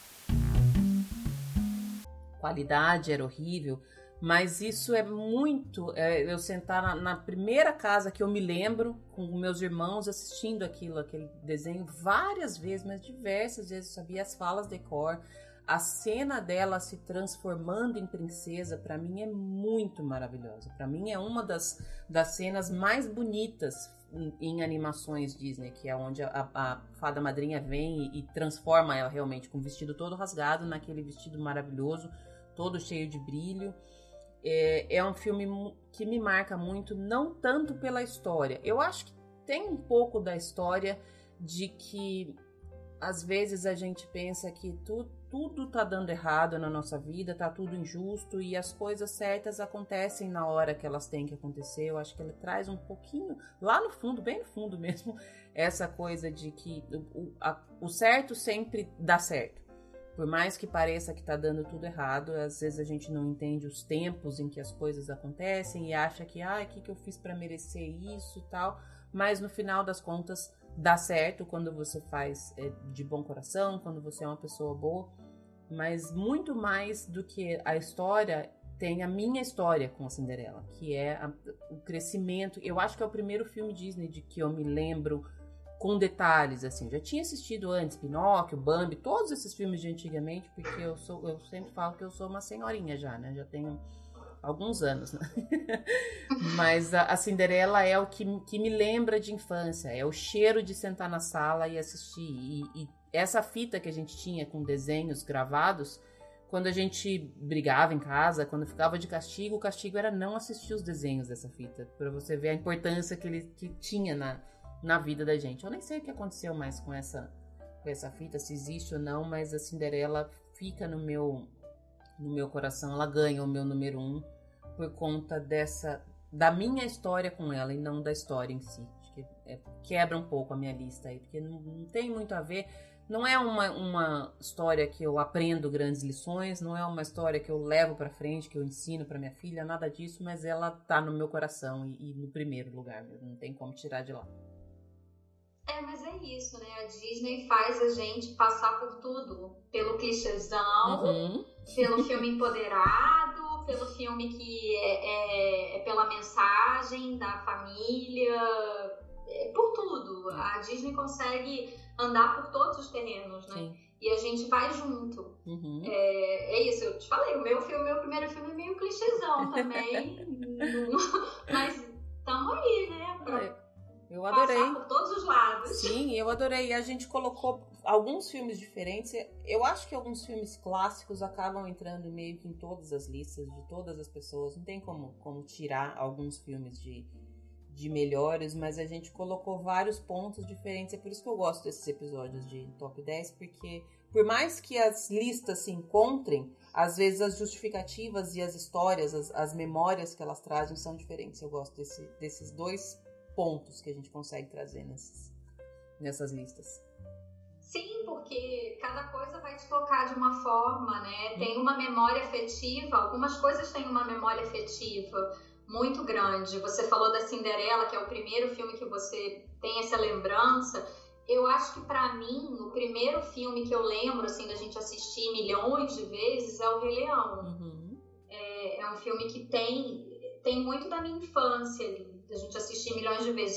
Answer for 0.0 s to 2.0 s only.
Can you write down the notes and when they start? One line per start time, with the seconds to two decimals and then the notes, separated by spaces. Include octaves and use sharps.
0.29 A#1 D3
0.55 B2 B3
0.75 G3 B3
1.11 A#3
1.26 C#3
1.56 G#3 B3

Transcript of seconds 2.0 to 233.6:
qualidade era horrível. Mas isso é muito. É, eu sentar na, na, primeira casa que eu me lembro, com meus irmãos assistindo aquilo, aquele desenho, várias vezes, mas diversas vezes, eu sabia as falas de cor, a cena dela se transformando em princesa, para mim é muito maravilhosa. Para mim é uma das, das cenas mais bonitas em, em animações Disney, que é onde a, a fada madrinha vem e, e, transforma ela realmente com o vestido todo rasgado naquele vestido maravilhoso, todo cheio de brilho. É, é um filme que me marca muito, não tanto pela história. Eu acho que tem um pouco da história de que às vezes a gente pensa que tu, tudo tá dando errado na nossa vida, tá tudo injusto e as coisas certas acontecem na hora que elas têm que acontecer. Eu acho que ele traz um pouquinho, lá no fundo, bem no fundo mesmo, essa coisa de que o, a, o certo sempre dá certo. Por mais que pareça que tá dando tudo errado, às vezes a gente não entende os tempos em que as coisas acontecem e acha que, ah, o que, que eu fiz para merecer isso e tal. Mas no final das contas, dá certo quando você faz é, de bom coração, quando você é uma pessoa boa, mas muito mais do que a história tem a minha história com a Cinderela, que é a, o crescimento. Eu acho que é o primeiro filme Disney de que eu me lembro com detalhes assim. Já tinha assistido antes Pinóquio, Bambi, todos esses filmes de antigamente, porque eu sou eu sempre falo que eu sou uma senhorinha já, né? Já tenho alguns anos, né? Mas a, a, Cinderela é o que, que me lembra de infância, é o cheiro de sentar na sala e assistir. E, e essa fita que a gente tinha com desenhos gravados, quando a gente brigava em casa, quando ficava de castigo, o castigo era não assistir os desenhos dessa fita, para você ver a importância que ele que tinha na, na vida da gente. Eu nem sei o que aconteceu mais com essa com essa fita, se existe ou não, mas a Cinderela fica no meu no meu coração, ela ganha o meu número um por conta dessa da minha história com ela e não da história em si. Acho que é, quebra um pouco a minha lista aí, porque não, não tem muito a ver. Não é uma, uma história que eu aprendo grandes lições, não é uma história que eu levo para frente, que eu ensino para minha filha, nada disso, mas ela tá no meu coração e, e no primeiro lugar não tem como tirar de lá. É, mas é isso, né? A Disney faz a gente passar por tudo. Pelo clichêzão, uhum. pelo filme empoderado, pelo filme que é, é, é pela mensagem da família, é por tudo. A Disney consegue andar por todos os terrenos, né? Sim. E a gente vai junto. Uhum. É, é, isso, eu te falei, o meu filme, meu primeiro filme é meio clichêzão também. mas tamo aí, né? Pra é. Eu adorei. Passar por todos os lados. Sim, eu adorei. A gente colocou alguns filmes diferentes. Eu acho que alguns filmes clássicos acabam entrando meio que em todas as listas de todas as pessoas. Não tem como, como tirar alguns filmes de, de melhores, mas a gente colocou vários pontos diferentes. É por isso que eu gosto desses episódios de top 10, porque por mais que as listas se encontrem, às vezes as justificativas e as histórias, as, as memórias que elas trazem são diferentes. Eu gosto desse, desses dois pontos que a gente consegue trazer nessas, nessas listas. Sim, porque cada coisa vai te tocar de uma forma, né? Tem uma memória afetiva, algumas coisas têm uma memória afetiva muito grande. Você falou da Cinderela, que é o primeiro filme que você tem essa lembrança. Eu acho que para mim, o primeiro filme que eu lembro assim da gente assistir milhões de vezes é o Rei Leão. Uhum. É, é um filme que tem tem muito da minha infância ali a gente assistir milhões de vezes.